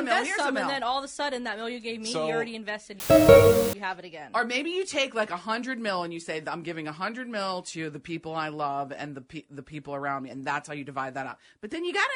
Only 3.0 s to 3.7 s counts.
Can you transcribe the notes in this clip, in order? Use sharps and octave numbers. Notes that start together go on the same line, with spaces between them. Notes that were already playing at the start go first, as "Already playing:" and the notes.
D#4 C#5 E5
G2 A#4 C#5
A#3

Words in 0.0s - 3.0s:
mill, invest here's a some, mill. and then all of a sudden that mill you gave me, So- you already invested.